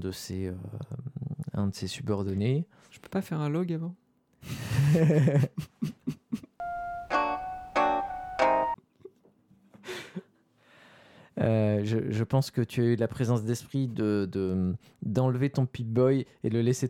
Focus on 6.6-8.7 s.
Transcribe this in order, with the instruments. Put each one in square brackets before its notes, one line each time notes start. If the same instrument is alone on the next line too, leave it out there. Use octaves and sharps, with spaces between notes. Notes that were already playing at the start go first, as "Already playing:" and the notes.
Already playing: [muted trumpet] F5
[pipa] F#3 A#3 D4 F#4 [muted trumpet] F#5
[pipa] F#3 A#3 D4 F#4 [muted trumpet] G5
[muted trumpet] F#5
[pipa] C3 D#3 G#3 [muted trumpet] A#5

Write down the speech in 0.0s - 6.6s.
de ses, un de ses subordonnés. Je peux pas faire un log avant